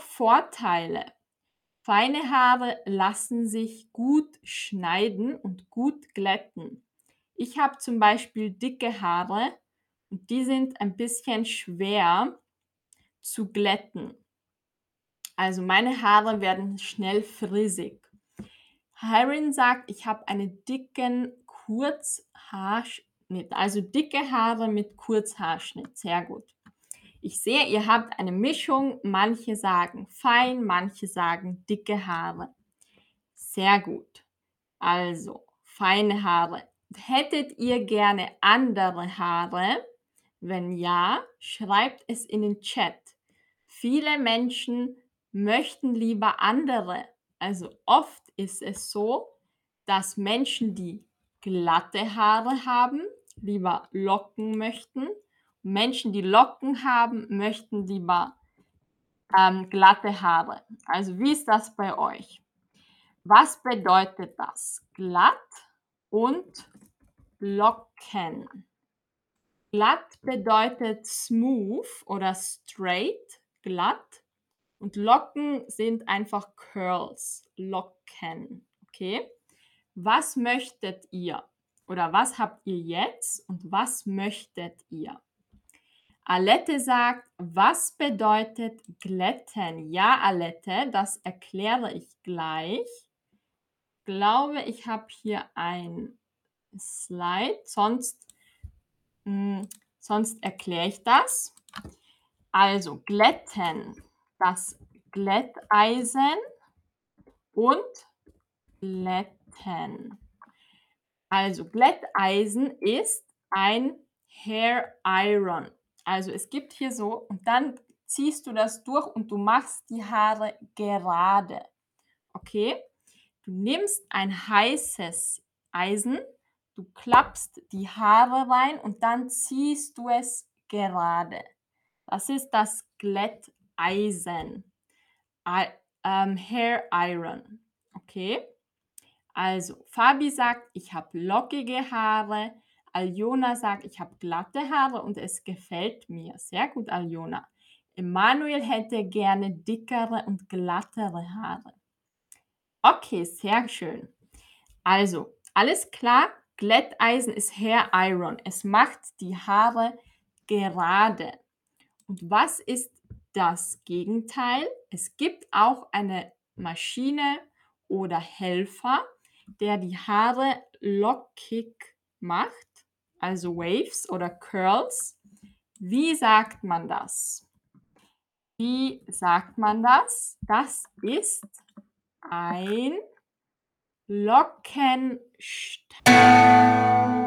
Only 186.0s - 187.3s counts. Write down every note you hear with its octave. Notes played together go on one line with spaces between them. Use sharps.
A2 B3 F#5